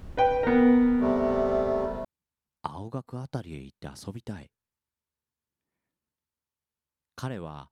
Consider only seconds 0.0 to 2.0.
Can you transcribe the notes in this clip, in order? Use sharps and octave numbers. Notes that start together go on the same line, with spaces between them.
B4 G5
B3 A#4
C3 G3 A3